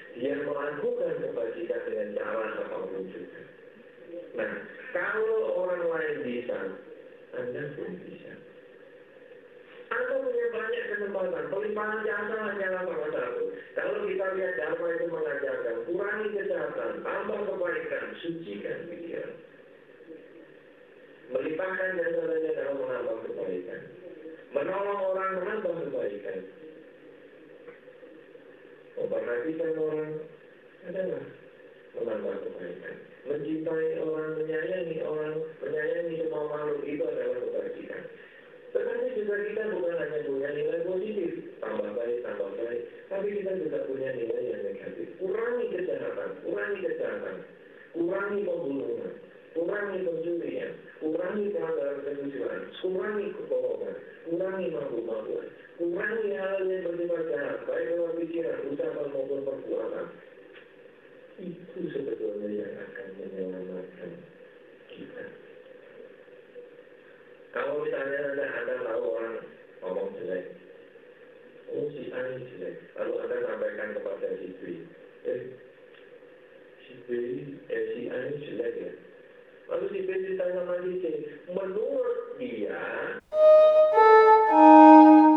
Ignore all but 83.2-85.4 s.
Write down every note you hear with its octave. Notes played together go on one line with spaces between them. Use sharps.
D#5
A4
D#4 G#5